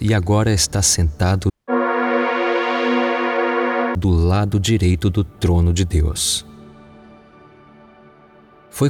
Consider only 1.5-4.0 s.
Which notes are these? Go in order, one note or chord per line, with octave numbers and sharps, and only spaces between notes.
B3 F4 A#4 C#5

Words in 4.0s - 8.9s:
do lado direito do trono de Deus. Foi